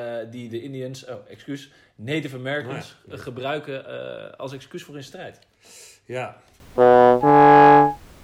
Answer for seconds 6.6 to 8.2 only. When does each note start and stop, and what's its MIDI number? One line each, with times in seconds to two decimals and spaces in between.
6.78 7.14 47
6.78 7.12 59
7.23 7.84 50
7.23 7.92 80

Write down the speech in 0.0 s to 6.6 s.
die de Indians, oh, excuus, Native Americans Oh ja. eh, gebruiken als excuus voor hun strijd. Ja,